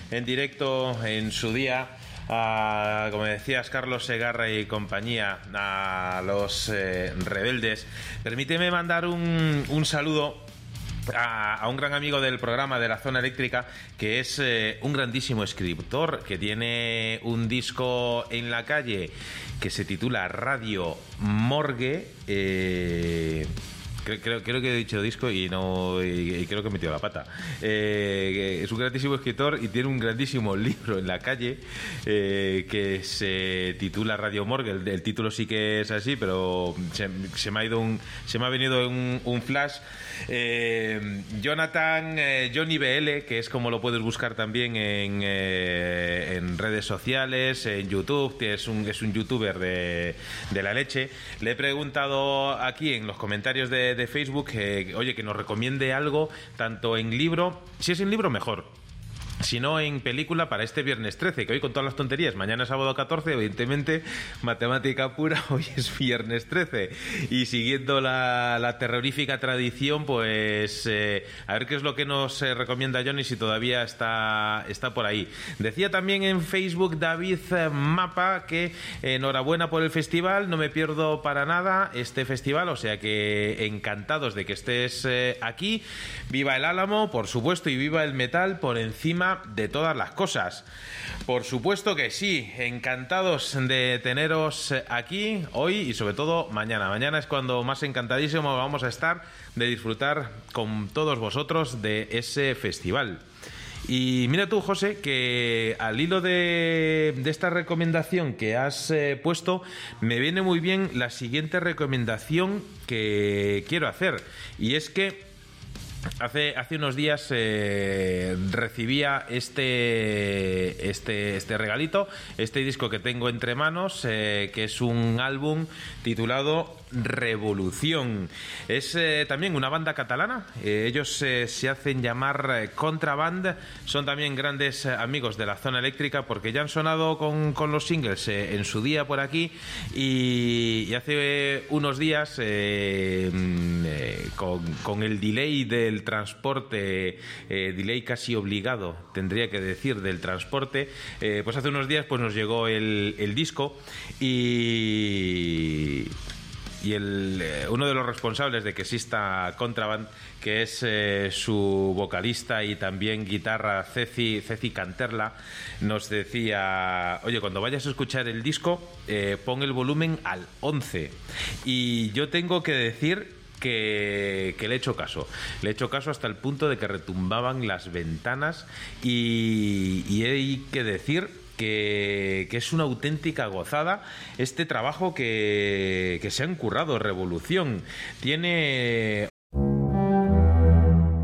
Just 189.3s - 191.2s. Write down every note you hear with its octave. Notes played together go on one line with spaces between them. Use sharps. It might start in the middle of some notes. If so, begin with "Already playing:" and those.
C#2
G3
E2